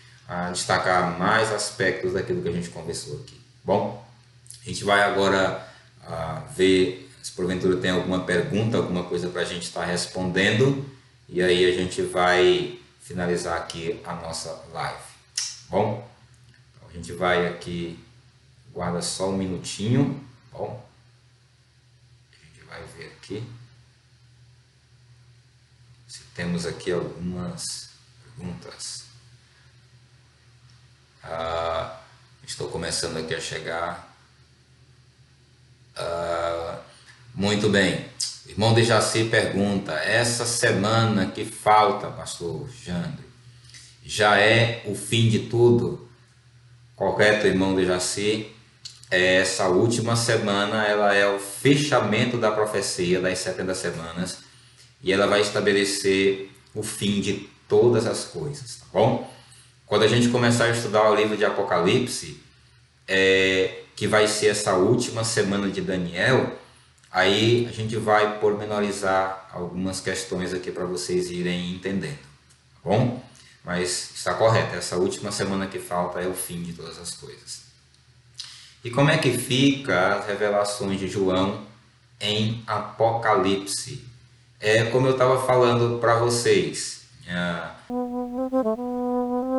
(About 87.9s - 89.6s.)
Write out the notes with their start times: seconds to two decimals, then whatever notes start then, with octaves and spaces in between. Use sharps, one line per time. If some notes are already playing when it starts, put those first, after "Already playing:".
Already playing: B3
88.38 C4
88.51 C4
88.64 A3
88.76 B3
89.43 C4